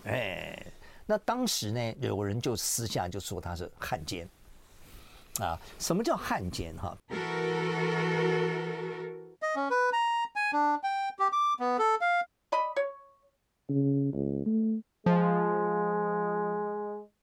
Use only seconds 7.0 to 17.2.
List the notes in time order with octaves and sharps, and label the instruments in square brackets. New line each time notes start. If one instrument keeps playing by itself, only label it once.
[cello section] E3 F#4 A4 A#4
[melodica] D#5
C#4
B4
A#5
G#5
D4
G5
G4
D6
B3
A4
F5
[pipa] D5 D#5 B5
C#5
[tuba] C#3
C#2
A3
[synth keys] F3 [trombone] G#3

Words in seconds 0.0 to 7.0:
哎，那当时呢，有人就私下就说他是汉奸。啊，什么叫汉奸哈？